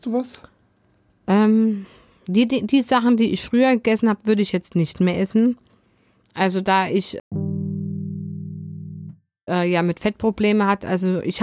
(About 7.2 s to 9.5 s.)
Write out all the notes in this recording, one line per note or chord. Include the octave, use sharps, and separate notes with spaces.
G2 D#3 G3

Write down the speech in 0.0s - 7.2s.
du was? Ähm, die, die, die Sachen, die ich früher gegessen habe, würde ich jetzt nicht mehr essen. Also da ich